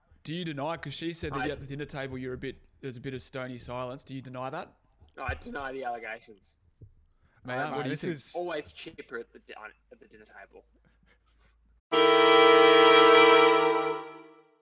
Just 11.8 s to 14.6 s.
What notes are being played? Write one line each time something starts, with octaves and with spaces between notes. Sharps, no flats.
D#3 E4 G4 A4 A#4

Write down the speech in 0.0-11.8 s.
do you deny? Because she said that I- at the dinner table you're a bit there's a bit of stony silence. Do you deny that? I deny the allegations. Mate, Uh, what do you this think? is Always cheaper at the at the dinner table.